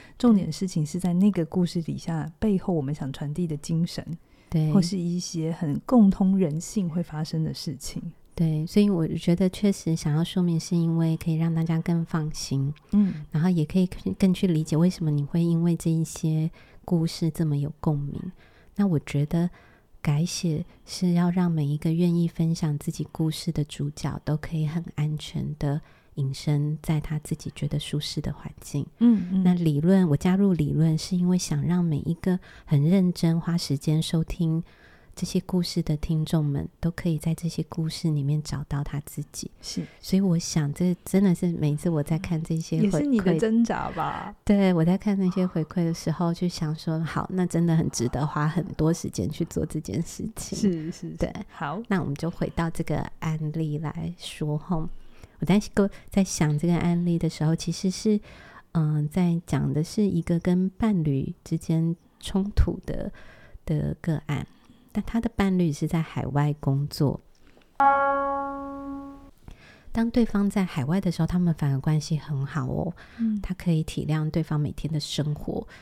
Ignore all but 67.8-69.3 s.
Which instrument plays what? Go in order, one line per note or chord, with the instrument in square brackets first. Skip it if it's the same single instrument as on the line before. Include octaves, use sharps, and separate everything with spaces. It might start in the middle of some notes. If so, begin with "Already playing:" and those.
Already playing: [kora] C#4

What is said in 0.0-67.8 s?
重点事情是在那个故事底下背后我们想传递的精神，对，或是一些很共通人性会发生的事情。对，所以我觉得确实想要说明，是因为可以让大家更放心，嗯，然后也可以更去理解为什么你会因为这一些故事这么有共鸣。那我觉得改写是要让每一个愿意分享自己故事的主角都可以很安全的。隐身在他自己觉得舒适的环境。嗯，嗯，那理论我加入理论是因为想让每一个很认真花时间收听这些故事的听众们都可以在这些故事里面找到他自己。是，所以我想这真的是每一次我在看这些回馈，也是你的挣扎吧？对，我在看那些回馈的时候，就想说，好，那真的很值得花很多时间去做这件事情。是是，是，对，好，那我们就回到这个案例来说吼。我在个在想这个案例的时候，其实是，嗯、呃，在讲的是一个跟伴侣之间冲突的的个案，但他的伴侣是在海外工作。